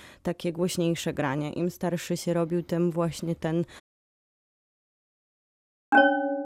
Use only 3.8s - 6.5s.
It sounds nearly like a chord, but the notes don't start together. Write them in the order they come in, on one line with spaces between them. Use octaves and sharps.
D4 C#4 C#5